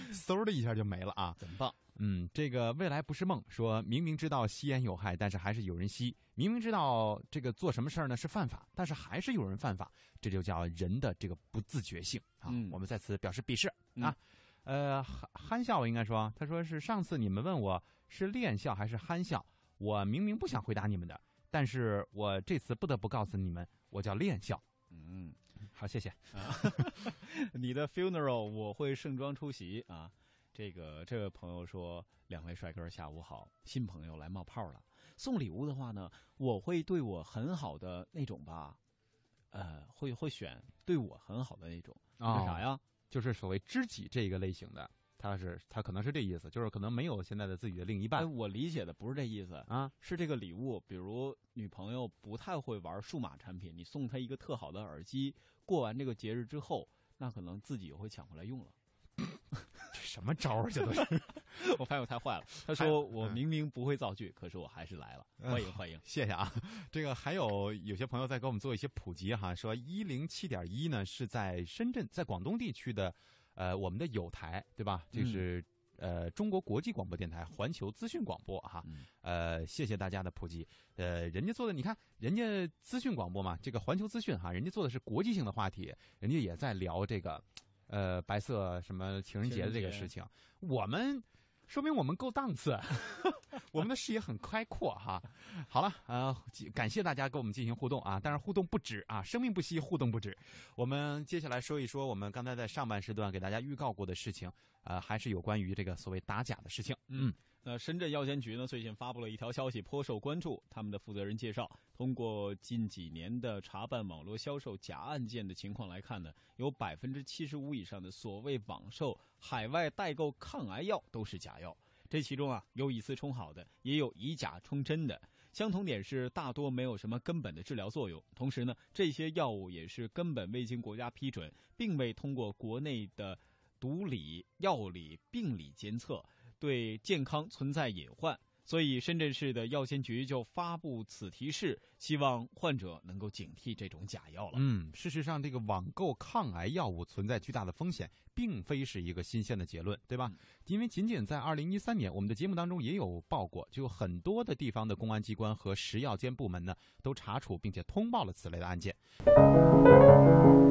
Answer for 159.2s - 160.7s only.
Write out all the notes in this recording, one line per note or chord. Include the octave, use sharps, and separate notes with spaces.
D5
C#2 D#5
E3
C#3
B4
C#2 C5
C#5
C#2 D5
E3
C#3